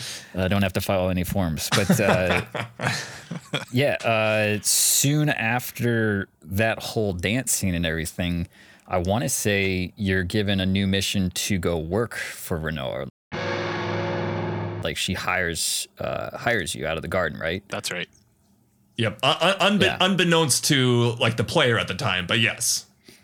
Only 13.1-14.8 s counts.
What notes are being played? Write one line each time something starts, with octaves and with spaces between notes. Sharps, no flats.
G#2 E3 F4 F#4 B4 C#5